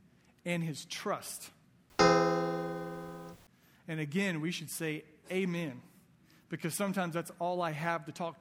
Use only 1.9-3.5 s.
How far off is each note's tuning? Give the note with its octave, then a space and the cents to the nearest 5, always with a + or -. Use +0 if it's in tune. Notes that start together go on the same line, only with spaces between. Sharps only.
E3 +35 C4 +0 G#4 +0